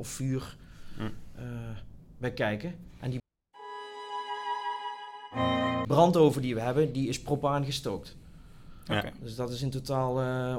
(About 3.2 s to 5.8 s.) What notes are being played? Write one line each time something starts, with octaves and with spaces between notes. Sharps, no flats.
G#4 B5
F2 A#2 C4 D#5 C6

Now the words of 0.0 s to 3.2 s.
of vuur Hm. eh, bij kijken. En die